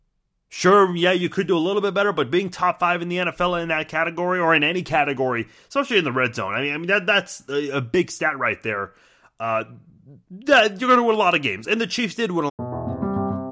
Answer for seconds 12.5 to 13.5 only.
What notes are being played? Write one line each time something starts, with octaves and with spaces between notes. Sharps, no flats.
B2
E2
C3
G3
C3
C3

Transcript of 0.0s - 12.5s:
Sure, yeah, you could do a little bit better, but being top five in the NFL in that category or in any category, especially in the red zone, I mean, I mean that that's a, a big stat right there. Uh, that you're going to win a lot of games, and the Chiefs did win a